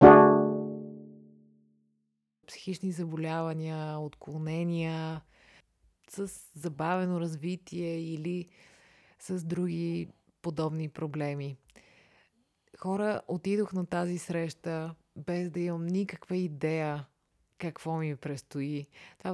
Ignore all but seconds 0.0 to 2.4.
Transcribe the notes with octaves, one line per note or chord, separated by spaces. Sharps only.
D3 A3 D4 F#4 G#4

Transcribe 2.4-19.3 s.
психични заболявания, отклонения, с забавено развитие или с други подобни проблеми. Хора, отидох на тази среща без да имам никаква идея какво ми предстои. Това